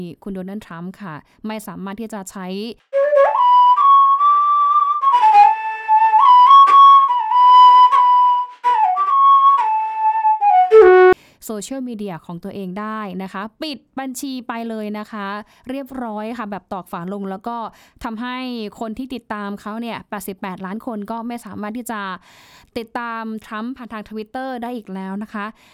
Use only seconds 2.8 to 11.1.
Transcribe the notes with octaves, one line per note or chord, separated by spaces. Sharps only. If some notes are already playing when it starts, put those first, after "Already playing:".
C#5
D5
C#5
A5
C#6
B5
D6
C#6
D6
C#6
B5
A5
G#5
A5
C#6
B5
C#6
D6
C#6
B5
A5
B5
C#6
B5
B5
A5
F#5
D6
D6
C#6
B5
A5
G#5
F#5
A4
F#4